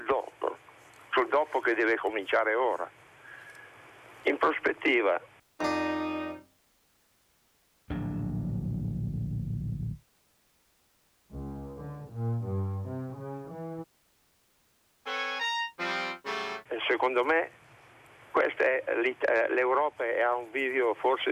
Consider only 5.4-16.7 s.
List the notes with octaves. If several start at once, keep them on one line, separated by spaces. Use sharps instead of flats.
F2 F3 G3 D4 D#4
D1 A#1 F#3 D4
C#2
D3
A#2
G2
C3
C#3
E3
C4 A4 B4 C#5 F#5 G#5
A#5
F3 G3 C4
A2 C#3 F#3 G3 A3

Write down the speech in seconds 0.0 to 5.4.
dopo, sul dopo che deve cominciare ora. In prospettiva,